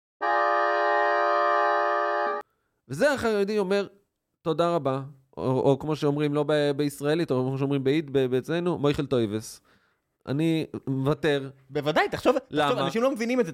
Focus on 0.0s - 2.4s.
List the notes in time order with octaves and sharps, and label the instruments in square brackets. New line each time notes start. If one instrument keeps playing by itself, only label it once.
[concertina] F4 G#4 D5 G5 G#5 A#5